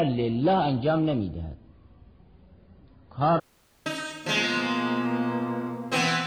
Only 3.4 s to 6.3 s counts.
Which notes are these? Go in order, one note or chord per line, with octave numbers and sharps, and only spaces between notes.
D#4
B2 F3 G#3 A#3
E3 B3 C4